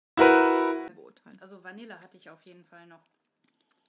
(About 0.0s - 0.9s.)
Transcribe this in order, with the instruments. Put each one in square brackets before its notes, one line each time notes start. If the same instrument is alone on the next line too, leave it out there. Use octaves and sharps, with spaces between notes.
[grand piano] E4 F#4 A#4 B4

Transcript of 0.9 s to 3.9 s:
zu beurteilen. Also Vanille hatte ich auf jeden Fall noch.